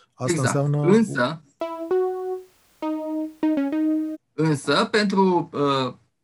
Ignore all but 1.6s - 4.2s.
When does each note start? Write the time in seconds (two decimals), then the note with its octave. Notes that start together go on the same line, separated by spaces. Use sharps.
1.61 E4
1.91 F#4
2.82 D#4
3.43 D#4
3.57 C#4
3.72 D#4